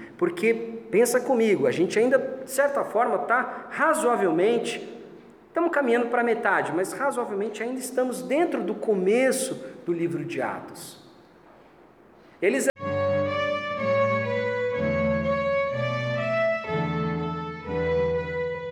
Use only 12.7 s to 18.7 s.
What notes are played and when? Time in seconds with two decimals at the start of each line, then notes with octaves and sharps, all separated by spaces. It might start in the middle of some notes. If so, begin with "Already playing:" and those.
12.78 G2 D3 G3 C#5
13.28 D5
13.76 A2 G3 C#5
14.24 B4
14.73 E2 D3 A3 C#5
15.21 C#5
15.71 B2 A3 D5
16.19 E5
16.68 E2 D3 A3 A4
17.17 A4
17.65 E2 D3 G3 B4
18.13 B4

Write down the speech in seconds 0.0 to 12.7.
porque pensa comigo, a gente ainda de certa forma está razoavelmente Estamos caminhando para metade, mas razoavelmente ainda estamos dentro do começo do livro de Atos. Eles